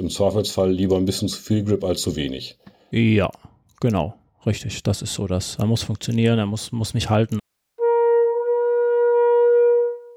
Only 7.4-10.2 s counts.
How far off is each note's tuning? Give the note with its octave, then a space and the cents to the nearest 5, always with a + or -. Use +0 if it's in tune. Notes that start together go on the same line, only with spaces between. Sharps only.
A#4 +15
A#4 +45